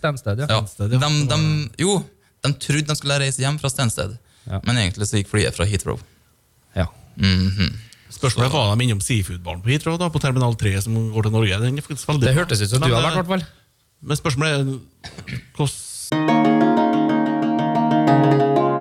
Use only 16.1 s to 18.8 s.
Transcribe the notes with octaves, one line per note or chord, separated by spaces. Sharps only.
D#3 D#5
A#3 C#5
A#3 G#4
C#4 F4
C#4 D#4
D#3 C#4
A#3 D#4
A#3
A#3
D#3
A#3
D#3
C#3 G#4
C#3
G#4
C#3
G#3 F4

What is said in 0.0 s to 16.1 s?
Stansted, ja. Ja, ja. de, de, jo, de trodde de skulle reise hjem fra Stensted, Ja. men egentlig så gikk flyet fra Heathrow. ja. Mhm. Spørsmålet er var de innom Seafood-baren på Heathrow, da, på Terminal 3, som går til Norge. Det hørtes ut som Men, du har eh, vært, i hvert fall. Men spørsmålet er